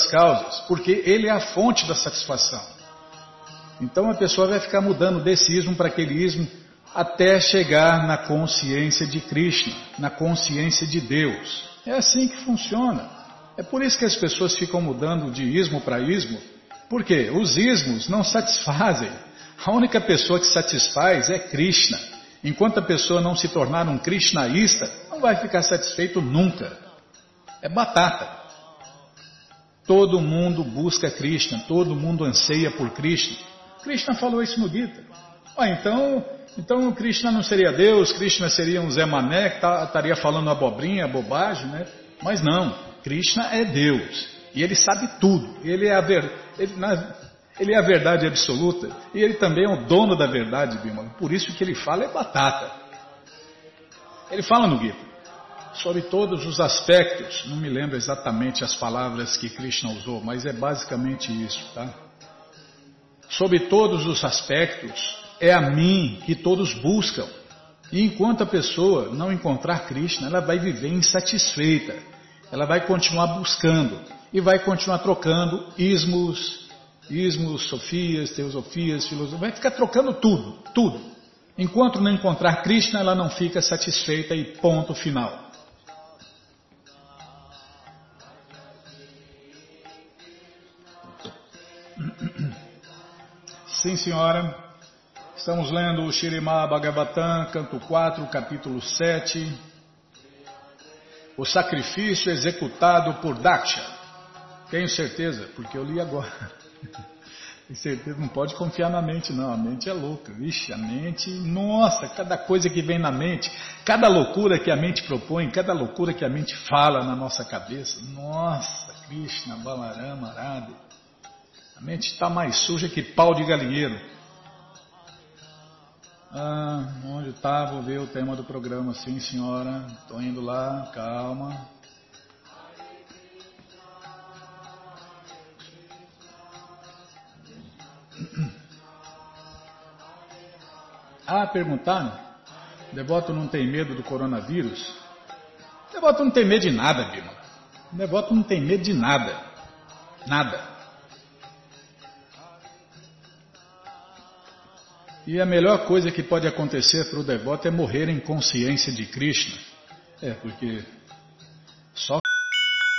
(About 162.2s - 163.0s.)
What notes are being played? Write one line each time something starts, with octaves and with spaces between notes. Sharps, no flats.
F#6
C#7 F#7
F#6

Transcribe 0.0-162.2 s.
causas, porque Ele é a fonte da satisfação. Então a pessoa vai ficar mudando desse ismo para aquele ismo até chegar na consciência de Krishna, na consciência de Deus. É assim que funciona. É por isso que as pessoas ficam mudando de ismo para ismo, porque os ismos não satisfazem. A única pessoa que satisfaz é Krishna. Enquanto a pessoa não se tornar um Krishnaísta, não vai ficar satisfeito nunca. É batata. Todo mundo busca Krishna, todo mundo anseia por Krishna. Krishna falou isso no Gita. Ah, então então Krishna não seria Deus, Krishna seria um Zé Mané que tá, estaria falando abobrinha, bobagem, né? Mas não, Krishna é Deus e ele sabe tudo. Ele é a, ver, ele é a verdade absoluta e ele também é o dono da verdade, Bima. Por isso que ele fala é batata. Ele fala no Gita sobre todos os aspectos. Não me lembro exatamente as palavras que Krishna usou, mas é basicamente isso, tá? Sobre todos os aspectos é a mim que todos buscam. E enquanto a pessoa não encontrar Krishna, ela vai viver insatisfeita. Ela vai continuar buscando e vai continuar trocando ismos, ismos, sofias, teosofias, filosofias, vai ficar trocando tudo, tudo. Enquanto não encontrar Krishna, ela não fica satisfeita e ponto final. Sim, senhora. Estamos lendo o Shirimá Bhagavatam, canto 4, capítulo 7. O sacrifício executado por Daksha. Tenho certeza, porque eu li agora. Tenho certeza, não pode confiar na mente, não. A mente é louca. Vixe, a mente, nossa, cada coisa que vem na mente, cada loucura que a mente propõe, cada loucura que a mente fala na nossa cabeça. Nossa, Krishna, Balarama, Arada. A mente está mais suja que pau de galinheiro. Ah, onde está? Vou ver o tema do programa. Sim, senhora. Estou indo lá. Calma. Ah, perguntaram? Devoto não tem medo do coronavírus? Devoto não tem medo de nada, Bima. Devoto não tem medo de nada. Nada. E a melhor coisa que pode acontecer para o devoto é morrer em consciência de Krishna. É, porque só